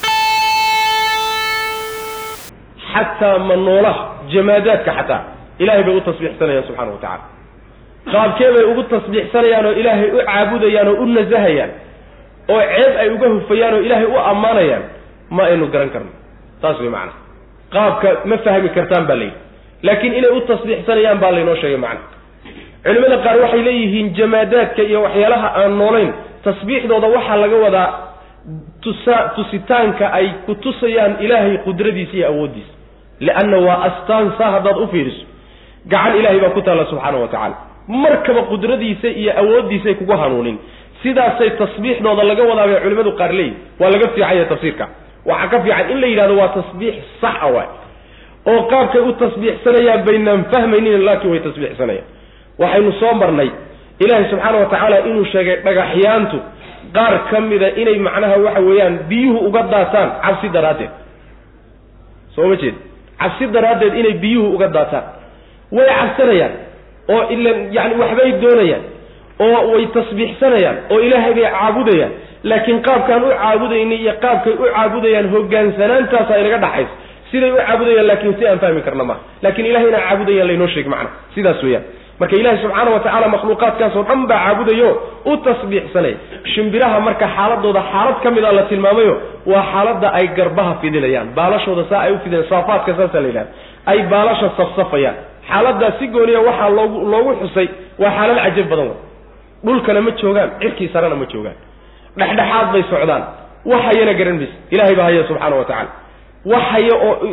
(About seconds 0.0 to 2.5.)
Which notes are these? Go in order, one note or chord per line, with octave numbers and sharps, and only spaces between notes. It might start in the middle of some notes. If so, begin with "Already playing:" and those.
A4 A5